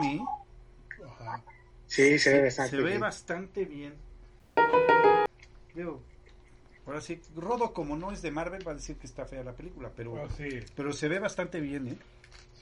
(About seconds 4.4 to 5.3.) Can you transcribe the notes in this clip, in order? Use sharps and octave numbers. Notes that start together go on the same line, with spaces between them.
A#4
B4
A#4
G#4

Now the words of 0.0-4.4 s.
¿eh? Sí, se ve bastante bien. Se ve bastante bien.